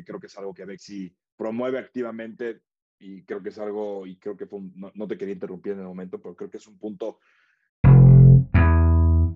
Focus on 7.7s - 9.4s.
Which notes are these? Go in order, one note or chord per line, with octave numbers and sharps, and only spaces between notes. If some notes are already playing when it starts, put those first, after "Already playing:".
F1
E2